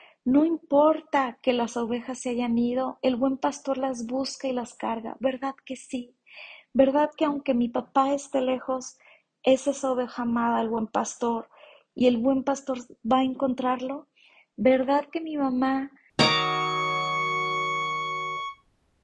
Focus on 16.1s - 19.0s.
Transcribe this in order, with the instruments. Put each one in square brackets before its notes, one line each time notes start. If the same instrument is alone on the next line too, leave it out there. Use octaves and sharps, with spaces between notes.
[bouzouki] D#3 F#3 [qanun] A#5 D6 [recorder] C#6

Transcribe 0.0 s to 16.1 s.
No importa que las ovejas se hayan ido, el buen pastor las busca y las carga, ¿verdad que sí? ¿Verdad que aunque mi papá esté lejos, es esa oveja amada, el buen pastor, y el buen pastor va a encontrarlo? ¿Verdad que mi mamá